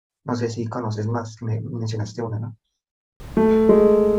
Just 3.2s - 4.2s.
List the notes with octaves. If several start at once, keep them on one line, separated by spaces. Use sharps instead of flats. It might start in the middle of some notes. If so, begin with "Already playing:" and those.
A3
G#3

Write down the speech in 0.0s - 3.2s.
no sé si conoces más, me mencionaste una, ¿no?